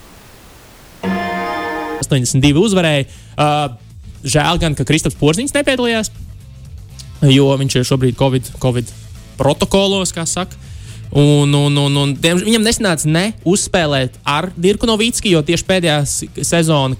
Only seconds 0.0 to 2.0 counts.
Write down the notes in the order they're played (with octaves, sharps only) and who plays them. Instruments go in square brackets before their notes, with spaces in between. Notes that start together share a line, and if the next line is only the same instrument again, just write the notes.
[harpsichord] F#2 [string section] D#4 G#4 A#4 [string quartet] F4 A6